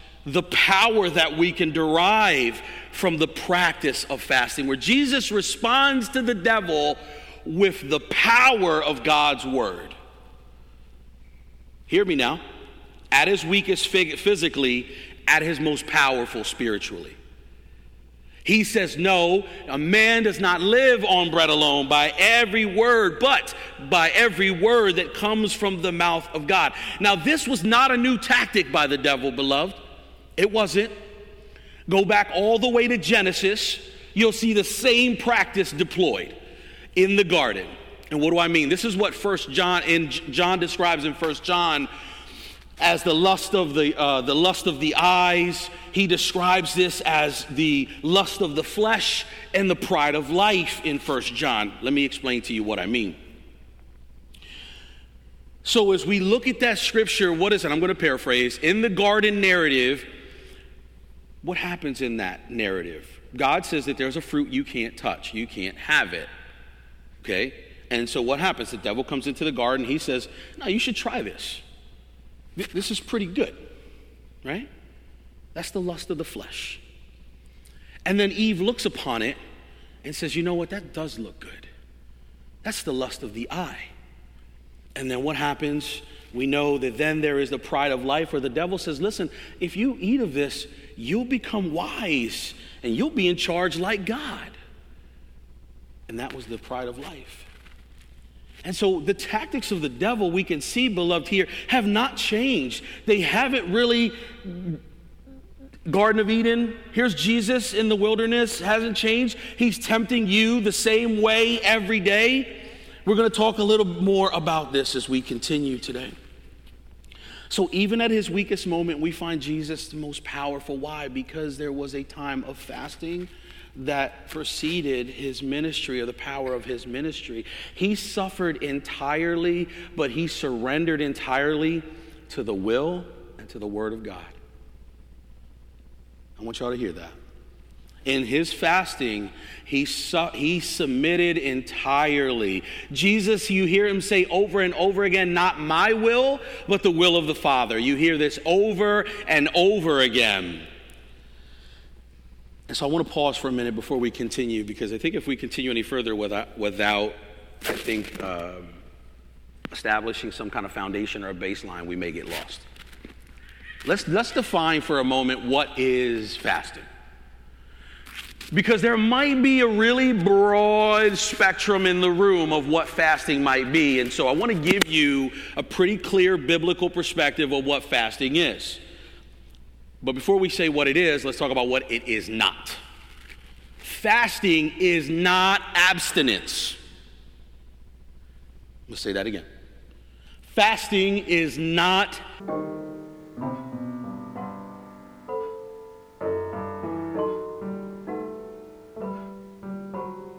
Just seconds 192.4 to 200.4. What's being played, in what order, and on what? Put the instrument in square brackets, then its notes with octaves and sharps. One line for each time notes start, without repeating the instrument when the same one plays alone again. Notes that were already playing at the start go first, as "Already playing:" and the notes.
Already playing: [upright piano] G3 A3
[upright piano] D#3 [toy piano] G4 C5 D#5 G5
[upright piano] B2
[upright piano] C3 [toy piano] C5 E5 G5 B5
[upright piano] B2
G2
[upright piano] G2 [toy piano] B4 F#5 A5 C6
[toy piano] A4 C5 F#5 B5
[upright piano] F#2 [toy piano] E4 A4 D#5
[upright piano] G2
E3
[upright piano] F#3 [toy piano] D#4 A4 D#5 A5 C6
[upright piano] G3
[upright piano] A3 [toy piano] D#4 F#4 B4 F#5
[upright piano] A3
[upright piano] G3 [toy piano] B4 E5 B5
[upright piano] G3
[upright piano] F#3 [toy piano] G4 C5 F#5 B5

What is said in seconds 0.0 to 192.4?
the power that we can derive from the practice of fasting, where Jesus responds to the devil with the power of God's word. Hear me now. At his weakest physically, at his most powerful spiritually. He says, No, a man does not live on bread alone by every word, but by every word that comes from the mouth of God. Now, this was not a new tactic by the devil, beloved. It wasn't. Go back all the way to Genesis, you'll see the same practice deployed in the garden. And what do I mean? This is what First John in John describes in First John as the lust of the, uh, the lust of the eyes. He describes this as the lust of the flesh and the pride of life in First John. Let me explain to you what I mean. So, as we look at that scripture, what is it? I'm going to paraphrase. In the garden narrative, what happens in that narrative? God says that there's a fruit you can't touch, you can't have it. Okay? And so, what happens? The devil comes into the garden, he says, No, you should try this. This is pretty good, right? That's the lust of the flesh. And then Eve looks upon it and says, You know what? That does look good. That's the lust of the eye. And then what happens? We know that then there is the pride of life where the devil says, Listen, if you eat of this, you'll become wise and you'll be in charge like God. And that was the pride of life. And so the tactics of the devil we can see, beloved, here have not changed. They haven't really. Garden of Eden, here's Jesus in the wilderness, hasn't changed. He's tempting you the same way every day. We're going to talk a little more about this as we continue today. So, even at his weakest moment, we find Jesus the most powerful. Why? Because there was a time of fasting that preceded his ministry or the power of his ministry. He suffered entirely, but he surrendered entirely to the will and to the word of God. I want y'all to hear that. In his fasting, he, su- he submitted entirely. Jesus, you hear him say over and over again, not my will, but the will of the Father. You hear this over and over again. And so I want to pause for a minute before we continue because I think if we continue any further without, without I think, uh, establishing some kind of foundation or a baseline, we may get lost. Let's, let's define for a moment what is fasting. Because there might be a really broad spectrum in the room of what fasting might be. And so I want to give you a pretty clear biblical perspective of what fasting is. But before we say what it is, let's talk about what it is not. Fasting is not abstinence. Let's say that again. Fasting is not